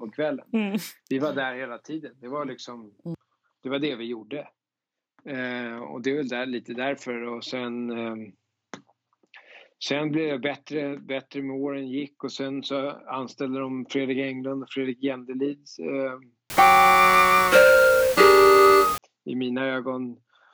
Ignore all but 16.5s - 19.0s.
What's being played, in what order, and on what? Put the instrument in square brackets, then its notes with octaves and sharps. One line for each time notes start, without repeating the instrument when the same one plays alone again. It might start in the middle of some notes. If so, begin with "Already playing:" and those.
[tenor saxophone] F#3 [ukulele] G5 [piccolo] D6
[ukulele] A#4 D5 [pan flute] C5 [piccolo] F6
[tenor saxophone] D4 [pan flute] G4 [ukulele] G#4 A#4 [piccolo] D#6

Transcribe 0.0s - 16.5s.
på kvällen. Mm. Vi var där hela tiden. Det var liksom, det var det vi gjorde. Eh, och det är väl där, lite därför och sen eh, Sen blev jag bättre, bättre med åren gick och sen så anställde de Fredrik Englund och Fredrik Jändelid eh,